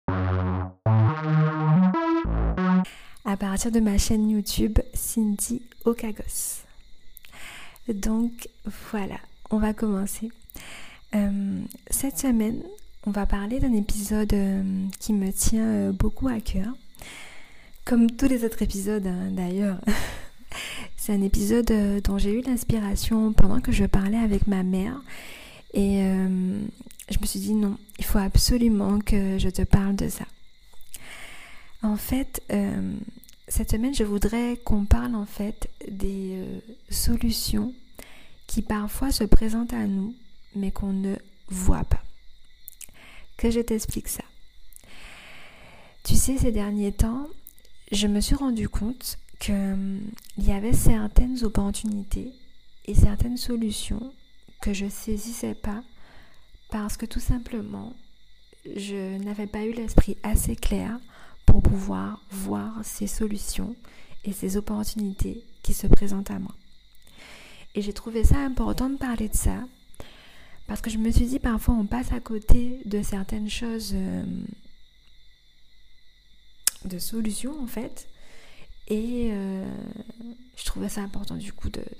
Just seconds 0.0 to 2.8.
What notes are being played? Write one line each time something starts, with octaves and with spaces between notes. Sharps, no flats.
F#2
A2
D#3
F#3
E4
A1
F#3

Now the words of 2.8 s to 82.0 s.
à partir de ma chaîne YouTube Cindy Okagos. Donc, voilà, on va commencer. Euh, cette semaine, on va parler d'un épisode euh, qui me tient euh, beaucoup à cœur. Comme tous les autres épisodes hein, d'ailleurs. C'est un épisode euh, dont j'ai eu l'inspiration pendant que je parlais avec ma mère. Et je me suis dit non, il faut absolument que je te parle de ça. En fait, cette semaine, je voudrais qu'on parle en fait des solutions qui parfois se présentent à nous, mais qu'on ne voit pas que je t'explique ça. Tu sais, ces derniers temps, je me suis rendu compte qu'il hum, y avait certaines opportunités et certaines solutions que je saisissais pas parce que tout simplement, je n'avais pas eu l'esprit assez clair pour pouvoir voir ces solutions et ces opportunités qui se présentent à moi. Et j'ai trouvé ça important de parler de ça parce que je me suis dit, parfois on passe à côté de certaines choses, euh, de solutions en fait. Et euh, je trouvais ça important du coup de,